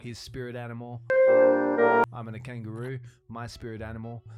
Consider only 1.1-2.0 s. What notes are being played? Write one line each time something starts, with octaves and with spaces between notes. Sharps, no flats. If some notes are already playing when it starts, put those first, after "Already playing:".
Already playing: C5
A#2 G3 D4
A2 G3 A#3 A#4